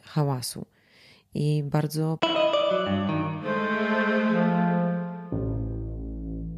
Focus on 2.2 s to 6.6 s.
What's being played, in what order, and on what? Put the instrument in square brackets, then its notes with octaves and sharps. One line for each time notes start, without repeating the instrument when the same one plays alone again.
[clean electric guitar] E4
D#5
D5
F#3
G2
D#3
[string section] G#3 A3 [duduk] C5
[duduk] F3
[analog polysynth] A1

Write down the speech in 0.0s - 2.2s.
hałasu i bardzo